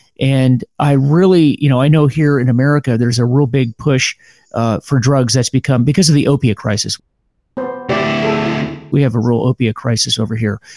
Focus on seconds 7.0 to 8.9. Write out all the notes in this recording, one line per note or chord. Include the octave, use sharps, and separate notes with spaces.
B3 C5
D2 E4 G4 D5
G#4 A4